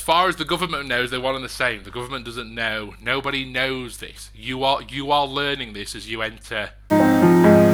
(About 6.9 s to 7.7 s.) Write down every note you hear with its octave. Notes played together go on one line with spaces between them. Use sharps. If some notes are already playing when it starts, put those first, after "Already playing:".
Already playing: G#2 F3 D#4
C4
F3
G#2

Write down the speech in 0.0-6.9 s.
far as the government knows, they're one and the same. The government doesn't know. Nobody knows this. You are you are learning this as you enter